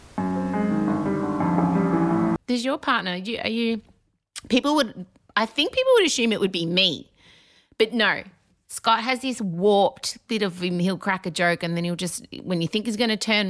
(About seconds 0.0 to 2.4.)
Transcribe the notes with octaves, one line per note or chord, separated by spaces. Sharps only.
F#2
C4
G#3
D#3
G1
G3
D3
F2
A1
G3
E3
A2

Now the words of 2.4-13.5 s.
Does your partner you, are you people would I think people would assume it would be me. But no, Scott has this warped bit of him. He'll crack a joke and then he'll just, when you think he's going to turn